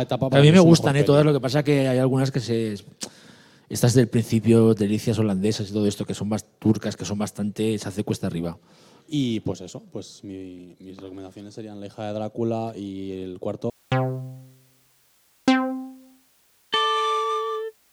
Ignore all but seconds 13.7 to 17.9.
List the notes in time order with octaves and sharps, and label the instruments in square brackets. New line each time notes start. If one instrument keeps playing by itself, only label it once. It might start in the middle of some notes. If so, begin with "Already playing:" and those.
[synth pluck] C3
C4
[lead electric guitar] A4 [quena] D6